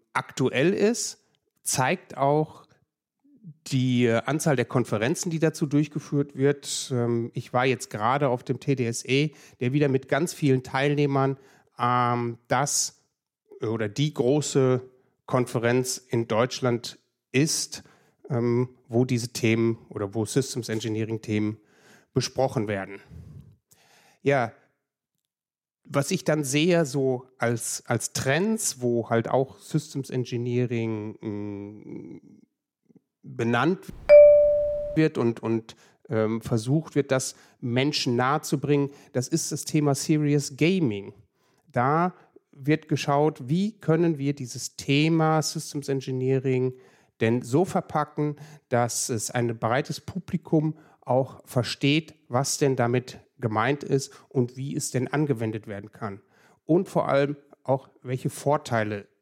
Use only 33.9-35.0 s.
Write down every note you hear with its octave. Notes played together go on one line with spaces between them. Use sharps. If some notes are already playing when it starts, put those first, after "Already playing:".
D5